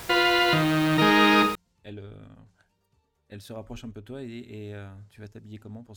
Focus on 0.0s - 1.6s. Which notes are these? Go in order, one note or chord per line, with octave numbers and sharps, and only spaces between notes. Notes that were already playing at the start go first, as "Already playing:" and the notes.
F4 B4
D#3
G#3 D#4 A#4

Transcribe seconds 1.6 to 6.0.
elle, euh, elle se rapproche un peu de toi et, et, euh, tu vas t'habiller comment pour